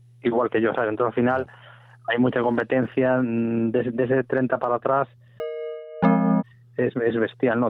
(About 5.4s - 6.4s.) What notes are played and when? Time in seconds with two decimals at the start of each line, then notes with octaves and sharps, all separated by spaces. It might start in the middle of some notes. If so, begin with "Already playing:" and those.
Already playing: A#4 D#5
6.02 F3 G#3 C4